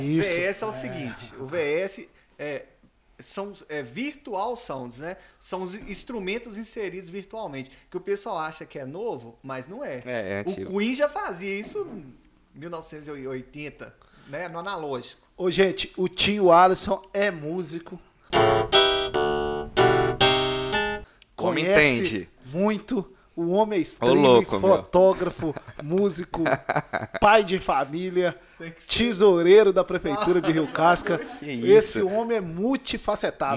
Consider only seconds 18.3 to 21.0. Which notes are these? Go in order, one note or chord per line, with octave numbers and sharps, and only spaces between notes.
A2 C#3 E3 F3
D#4 G4 B4 E5 C#6 D6
D2
B2 D3 E3 G3
C3 D#4 C5 C#5 G5
G#3 A5